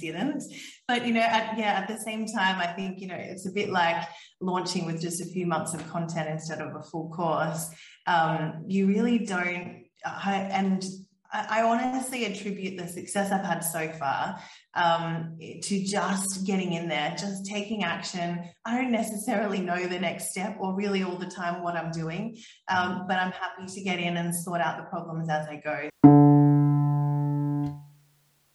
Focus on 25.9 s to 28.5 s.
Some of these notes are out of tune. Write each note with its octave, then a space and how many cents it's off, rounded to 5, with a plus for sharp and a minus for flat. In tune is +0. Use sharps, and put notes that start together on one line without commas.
D3 -25